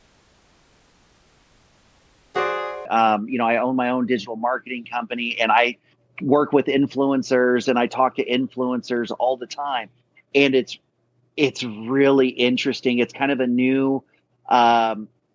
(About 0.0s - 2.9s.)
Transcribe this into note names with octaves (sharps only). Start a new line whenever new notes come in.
F#4 G#4 C5 D5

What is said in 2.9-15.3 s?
Um, you know, I own my own digital marketing company, and I work with influencers and I talk to influencers all the time. And it's it's really interesting. It's kind of a new um,